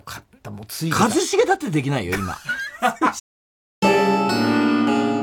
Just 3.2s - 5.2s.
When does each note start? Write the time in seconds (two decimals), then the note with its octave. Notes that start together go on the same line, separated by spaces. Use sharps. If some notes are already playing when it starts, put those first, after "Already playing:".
3.83 C#3 G3 E4 A4 D5
4.29 A2 A#3 D4 F#4
4.87 C#3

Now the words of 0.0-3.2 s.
かった。もうつい。一茂だってできないよ、今。